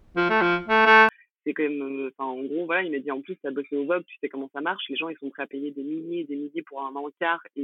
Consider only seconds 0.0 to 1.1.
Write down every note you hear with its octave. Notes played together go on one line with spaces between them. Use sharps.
F3
A3
F3
A3
A3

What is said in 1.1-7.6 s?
c'est quand même, enfin, en gros, voilà, il m'a dit, en plus, t'as bossé au Vogue, tu sais comment ça marche. Les gens, ils sont prêts à payer des milliers des milliers pour un encart et